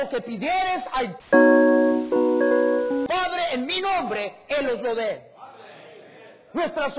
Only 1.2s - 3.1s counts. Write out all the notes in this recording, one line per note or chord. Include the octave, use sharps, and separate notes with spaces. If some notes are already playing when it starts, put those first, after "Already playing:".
B3 D#4 F#4 C#5
B3 D#4 F#4 B4
C#5
B4
C#4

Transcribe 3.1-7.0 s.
Padre en mi nombre, Él os lo dé. Nuestras